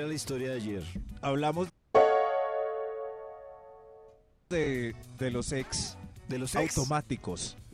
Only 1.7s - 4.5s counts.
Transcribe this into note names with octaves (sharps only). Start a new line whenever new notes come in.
A4 C#5 D#5 F5 F#5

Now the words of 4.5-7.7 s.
de, de los ex. ¿De los ex? automáticos.